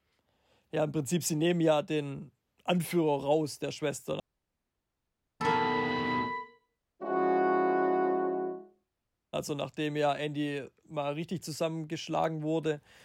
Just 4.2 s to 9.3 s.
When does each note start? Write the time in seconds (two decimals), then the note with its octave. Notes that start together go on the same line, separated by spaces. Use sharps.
5.41 D#2 B2 A#3 A4 B5
7.02 F3 G#3 C#4 E4 F#4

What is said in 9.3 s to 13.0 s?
Also nachdem ja Andy mal richtig zusammengeschlagen wurde,